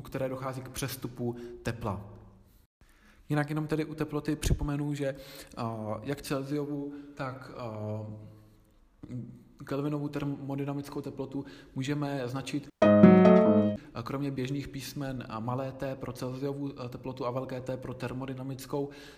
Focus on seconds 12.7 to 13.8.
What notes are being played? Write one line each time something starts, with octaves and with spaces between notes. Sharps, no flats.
G#2 D#5
F#3
A3 D#5
G#2